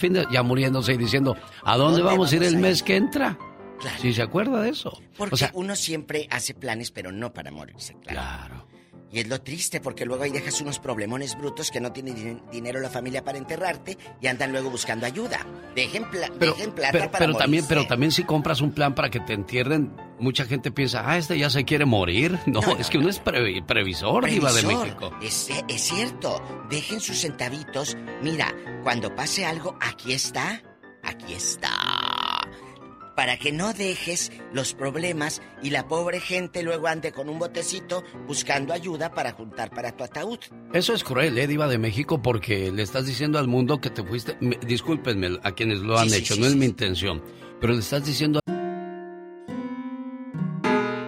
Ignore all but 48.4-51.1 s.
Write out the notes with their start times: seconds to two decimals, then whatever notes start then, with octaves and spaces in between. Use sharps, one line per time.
48.47 F#3 D#4 F4
49.48 B3 C4
50.34 D#3 F#3
50.64 B2 G#3 A4 D#5